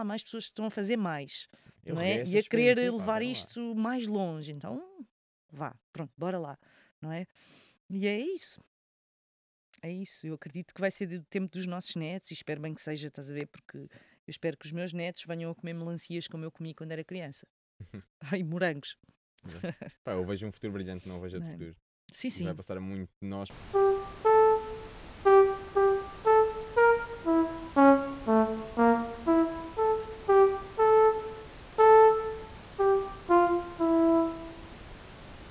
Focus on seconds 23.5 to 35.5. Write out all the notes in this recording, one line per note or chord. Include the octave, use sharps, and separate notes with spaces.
G4
A4
G4
G4
A4
A#4
E4
C#4
A3
A#3
E4
A4
G4
A4
A4
G4
F4
E4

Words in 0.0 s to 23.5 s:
mais pessoas que estão a fazer mais, Eu não é? E a querer levar isto mais longe. Então, vá, pronto, bora lá, não é? E é isso. É isso, eu acredito que vai ser do tempo dos nossos netos e espero bem que seja, estás a ver? Porque eu espero que os meus netos venham a comer melancias como eu comi quando era criança. Ai, morangos. Pá, eu vejo um futuro brilhante, não vejo outro Não é? futuro. Sim, E sim. vai passar a muito de nós